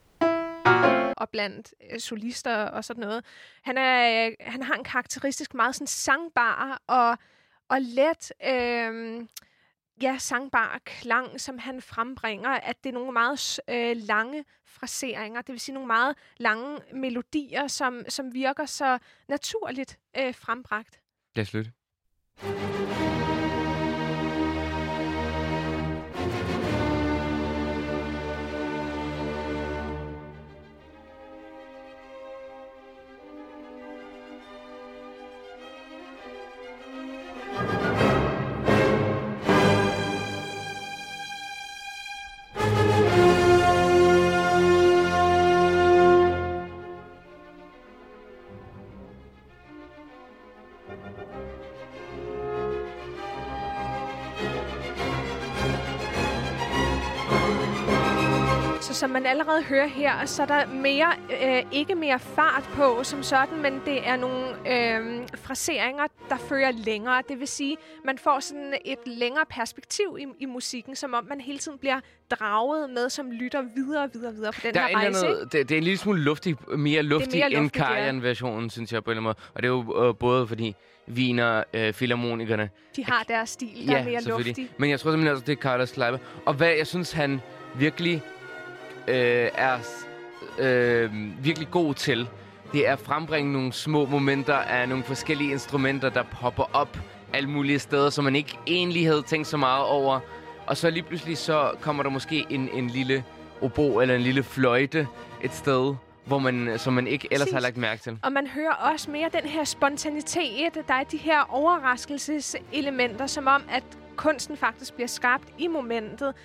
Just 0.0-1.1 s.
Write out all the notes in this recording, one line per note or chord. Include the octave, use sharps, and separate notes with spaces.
E4
A#2 F#4 D6 F6
A3 C4 C#4 F4 C#5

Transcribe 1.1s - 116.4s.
og blandt øh, solister og sådan noget. Han, er, øh, han har en karakteristisk meget sådan sangbar og, og let... Øh, ja, sangbar klang, som han frembringer, at det er nogle meget øh, lange fraseringer, det vil sige nogle meget lange melodier, som, som virker så naturligt øh, frembragt. Lad os lytte. Som man allerede hører her, så er der mere, øh, ikke mere fart på som sådan, men det er nogle øh, fraseringer, der fører længere. Det vil sige, man får sådan et længere perspektiv i, i musikken, som om man hele tiden bliver draget med, som lytter videre og videre, videre på den Der er her eller rejse. andet, det, det er en lille smule luftig, mere luftig mere end luftigt, ja. Karajan-versionen, synes jeg på en eller anden måde. Og det er jo øh, både fordi Wiener øh, Philharmonikerne De har deres stil, der er mere luftig. Men jeg tror simpelthen også, det er Carlos Kleiber. Og hvad jeg synes, han virkelig øh, er øh, virkelig god til, det er at frembringe nogle små momenter af nogle forskellige instrumenter, der popper op alle mulige steder, som man ikke egentlig havde tænkt så meget over. Og så lige pludselig så kommer der måske en, en lille obo eller en lille fløjte et sted, hvor man, som man ikke ellers Præcis. har lagt mærke til. Og man hører også mere den her spontanitet. Der er de her overraskelseselementer, som om, at kunsten faktisk bliver skabt i momentet.